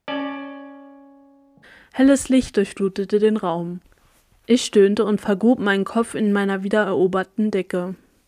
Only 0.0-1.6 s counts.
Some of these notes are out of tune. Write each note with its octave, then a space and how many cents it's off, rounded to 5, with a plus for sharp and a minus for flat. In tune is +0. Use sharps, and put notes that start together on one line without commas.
C#4 +0 D5 +10 A5 -20